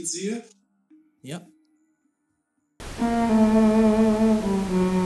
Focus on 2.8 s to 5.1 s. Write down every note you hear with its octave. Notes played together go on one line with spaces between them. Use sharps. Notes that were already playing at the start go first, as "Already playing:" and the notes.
A#3
A3
G3
F#3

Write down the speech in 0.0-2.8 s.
ihn sehe? Ja.